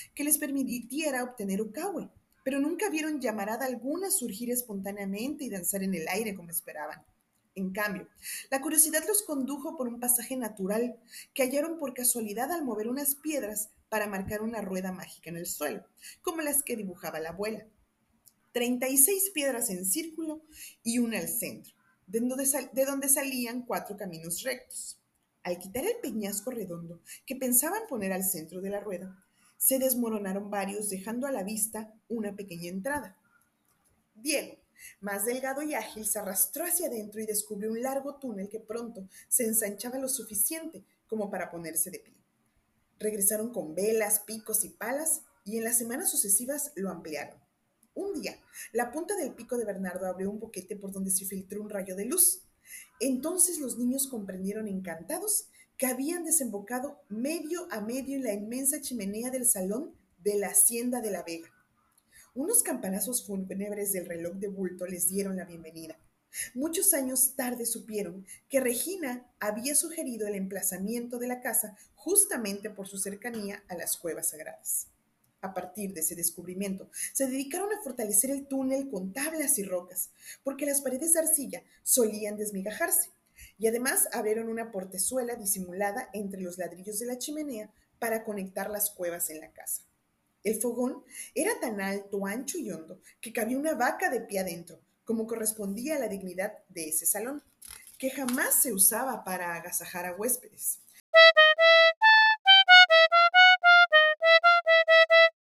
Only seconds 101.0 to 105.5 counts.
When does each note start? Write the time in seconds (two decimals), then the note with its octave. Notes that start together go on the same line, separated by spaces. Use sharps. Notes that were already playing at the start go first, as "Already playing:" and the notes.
101.14 E5
101.36 D#5
101.58 E5
102.02 A5
102.46 G5
102.68 F#5
102.90 E5
103.11 F5
103.34 F#5
103.63 F5
103.92 D#5
104.21 E5
104.43 F5
104.66 E5
104.87 E5
105.10 E5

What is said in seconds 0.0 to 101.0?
que les permitiera obtener Ucahue, pero nunca vieron llamarada alguna surgir espontáneamente y danzar en el aire como esperaban. En cambio, la curiosidad los condujo por un pasaje natural que hallaron por casualidad al mover unas piedras para marcar una rueda mágica en el suelo, como las que dibujaba la abuela. 36 piedras en círculo y una al centro, de donde, salían cuatro caminos rectos. Al quitar el peñasco redondo que pensaban poner al centro de la rueda, se desmoronaron varios, dejando a la vista una pequeña entrada. Diego, más delgado y ágil, se arrastró hacia adentro y descubrió un largo túnel que pronto se ensanchaba lo suficiente como para ponerse de pie. Regresaron con velas, picos y palas y en las semanas sucesivas lo ampliaron. Un día, la punta del pico de Bernardo abrió un boquete por donde se filtró un rayo de luz. Entonces los niños comprendieron encantados que habían desembocado medio a medio en la inmensa chimenea del salón de la hacienda de la Vega. Unos campanazos fúnebres del reloj de bulto les dieron la bienvenida. Muchos años tarde supieron que Regina había sugerido el emplazamiento de la casa justamente por su cercanía a las cuevas sagradas a partir de ese descubrimiento, se dedicaron a fortalecer el túnel con tablas y rocas, porque las paredes de arcilla solían desmigajarse, y además abrieron una portezuela disimulada entre los ladrillos de la chimenea para conectar las cuevas en la casa. El fogón era tan alto, ancho y hondo que cabía una vaca de pie adentro, como correspondía a la dignidad de ese salón, que jamás se usaba para agasajar a huéspedes,